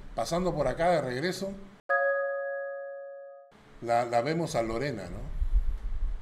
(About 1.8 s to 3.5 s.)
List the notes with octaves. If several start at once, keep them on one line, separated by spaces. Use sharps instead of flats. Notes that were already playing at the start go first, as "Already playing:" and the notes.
C#5 F5 D#6 G#6